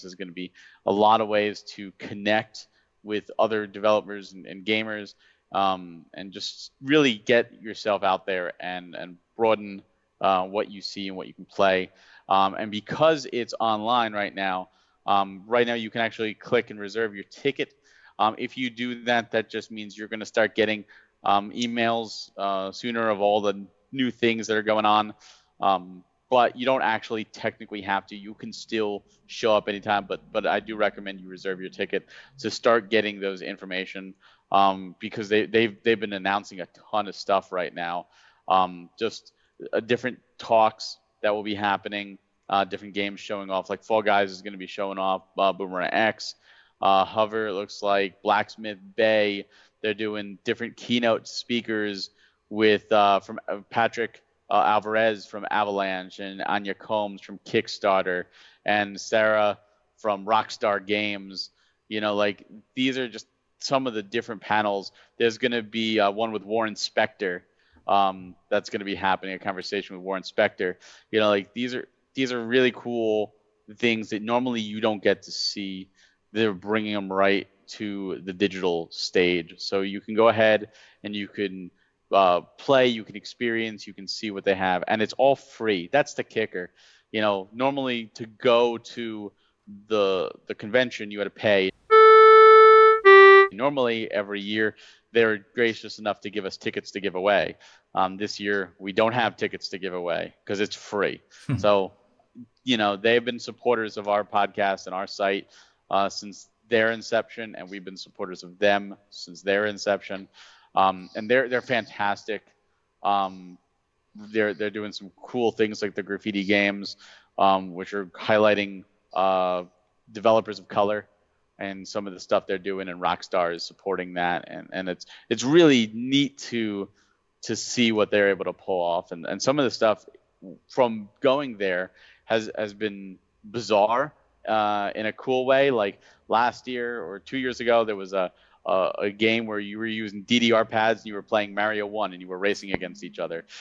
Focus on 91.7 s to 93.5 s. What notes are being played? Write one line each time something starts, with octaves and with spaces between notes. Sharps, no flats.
A4
G4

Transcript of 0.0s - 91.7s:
There's going to be a lot of ways to connect with other developers and, and gamers, um, and just really get yourself out there and and broaden uh, what you see and what you can play. Um, and because it's online right now, um, right now you can actually click and reserve your ticket. Um, if you do that, that just means you're going to start getting um, emails uh, sooner of all the new things that are going on. Um, but you don't actually technically have to. You can still show up anytime, but but I do recommend you reserve your ticket to start getting those information um, because they they've they've been announcing a ton of stuff right now. Um, just uh, different talks that will be happening, uh, different games showing off. Like Fall Guys is going to be showing off uh, Boomerang X. Uh, Hover it looks like Blacksmith Bay. They're doing different keynote speakers with uh, from uh, Patrick uh, Alvarez from Avalanche and Anya Combs from Kickstarter and Sarah from Rockstar Games. You know, like these are just some of the different panels. There's going to be uh, one with Warren Spector. Um, that's going to be happening. A conversation with Warren Spector. You know, like these are these are really cool things that normally you don't get to see. They're bringing them right to the digital stage, so you can go ahead and you can uh, play, you can experience, you can see what they have, and it's all free. That's the kicker. You know, normally to go to the the convention, you had to pay.